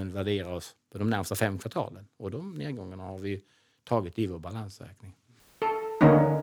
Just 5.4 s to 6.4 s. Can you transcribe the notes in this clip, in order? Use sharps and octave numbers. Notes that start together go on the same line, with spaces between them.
A4
D3 D#3 A#3 C#4 D#4